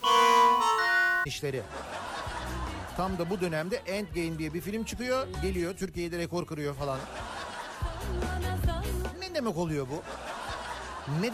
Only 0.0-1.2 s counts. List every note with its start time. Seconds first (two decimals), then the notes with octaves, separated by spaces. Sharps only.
0.04 A#3 B3 B4 C6 C#6 F#7
0.59 A4 A#5
0.78 F4 F#6 A#6